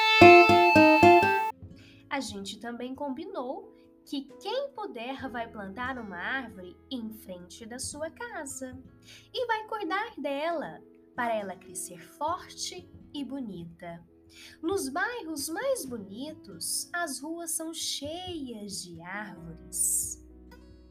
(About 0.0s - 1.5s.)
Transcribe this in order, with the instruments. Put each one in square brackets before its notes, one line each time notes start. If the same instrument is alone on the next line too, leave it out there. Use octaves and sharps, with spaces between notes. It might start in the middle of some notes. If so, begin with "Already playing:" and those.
Already playing: [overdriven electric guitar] A4
[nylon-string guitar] F4
F4
D#4
F4
G4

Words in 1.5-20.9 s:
A gente também combinou que quem puder vai plantar uma árvore em frente da sua casa e vai cuidar dela para ela crescer forte e bonita. Nos bairros mais bonitos, as ruas são cheias de árvores.